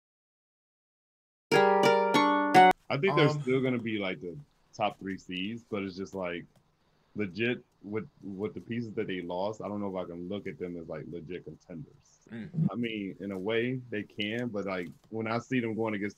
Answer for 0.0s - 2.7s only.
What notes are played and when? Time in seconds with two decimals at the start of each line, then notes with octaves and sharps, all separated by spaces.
1.52 G3 G#4 A#4
1.83 A#4 D5
2.14 D4 C#6
2.54 F#3 F#5